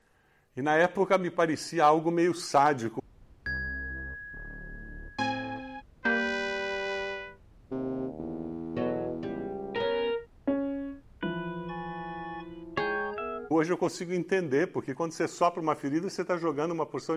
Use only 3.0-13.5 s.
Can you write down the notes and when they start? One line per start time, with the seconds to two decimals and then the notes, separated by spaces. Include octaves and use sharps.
3.46 C2 G#6
4.33 D1
5.19 A2 C4 G#5
6.05 G3 A#3 B4 G6
7.71 D#2 C3
8.19 E2
8.77 B2 F#3 A4 B4
9.23 C#2 G3
9.76 B3 C#4 A#4
10.47 C#4
11.23 E3 F3 B4
11.68 G#5 C#6 A6
12.77 G#3 G#4 C#5 G5 A#5 G6
13.18 B3 A#4 E5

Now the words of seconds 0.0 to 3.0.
E na época me parecia algo meio sádico.